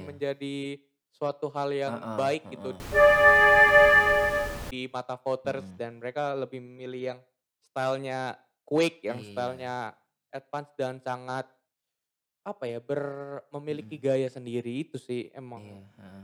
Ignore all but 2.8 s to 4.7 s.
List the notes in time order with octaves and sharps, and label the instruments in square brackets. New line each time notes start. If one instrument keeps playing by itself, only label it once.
[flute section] G#4 D5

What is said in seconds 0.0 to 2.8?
menjadi suatu hal yang Uh-uh, baik gitu uh-uh.